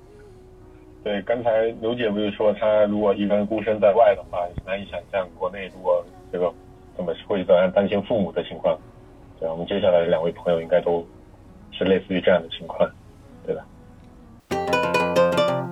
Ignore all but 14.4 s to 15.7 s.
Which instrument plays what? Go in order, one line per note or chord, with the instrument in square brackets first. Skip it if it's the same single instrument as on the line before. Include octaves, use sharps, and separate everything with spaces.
[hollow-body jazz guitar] F2 G4
F2
B4
F3
B4
F2
F3 C5
F3
D5
C3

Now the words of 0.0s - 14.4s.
对，刚才刘姐不是说，她如果一个人孤身在外的话，难以想象国内如果这个怎么会怎样担心父母的情况。对，我们接下来的两位朋友应该都是类似于这样的情况，对吧？